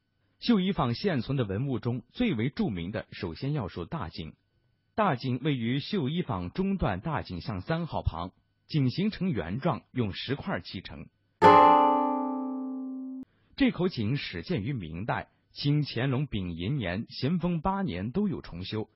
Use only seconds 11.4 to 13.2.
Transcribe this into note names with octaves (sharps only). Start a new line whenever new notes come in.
C4 D4 G#4 A4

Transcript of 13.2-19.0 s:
这口井始建于明代，清乾隆丙寅年、咸丰八年都有重修。